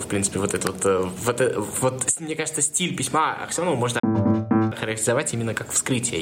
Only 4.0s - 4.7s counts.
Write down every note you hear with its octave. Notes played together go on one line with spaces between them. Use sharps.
A2
G2
A2
A2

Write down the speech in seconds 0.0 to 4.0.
в принципе, вот это вот, э, вот, э, вот мне кажется, стиль письма Аксенова можно